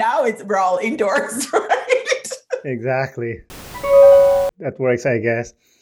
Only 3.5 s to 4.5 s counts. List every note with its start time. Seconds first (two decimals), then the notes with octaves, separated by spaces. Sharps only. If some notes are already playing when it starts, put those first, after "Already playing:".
3.74 B5
3.83 C#5
3.93 D#5
4.02 G5
4.12 F#5